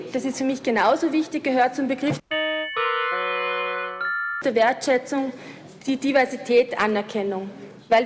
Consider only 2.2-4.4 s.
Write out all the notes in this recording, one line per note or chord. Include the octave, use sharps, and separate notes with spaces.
D#4 A6 C#7 F#7
A#4 B4 C6 D6 E6
F#3
F6 A6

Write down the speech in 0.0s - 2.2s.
das ist für mich genauso wichtig, gehört zum Begriff